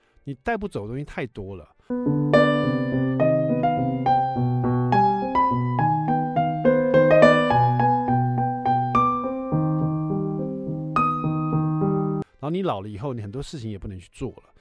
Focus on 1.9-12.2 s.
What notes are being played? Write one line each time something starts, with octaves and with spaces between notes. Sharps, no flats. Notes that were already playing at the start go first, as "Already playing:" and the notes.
Already playing: B3
D3
B3 D5
C3
C3
D#3 D#5
B3
F5
C3
C4 G5
B2
B2
G3 G#5
C4
B5
B2
D#3 G#5
B3 G5
D#3 F5
B3 C5
D#3 C5
D#5
B3 D5
B2 G#5
B3 G#5
B2 G5
B3 G5
B2 G5
B3 D6
C4
D#3
D#3
G3
C4
D#3
B3 D#6
D#3
D#3
G3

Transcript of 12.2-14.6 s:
然后你老了以后，你很多事情也不能去做了，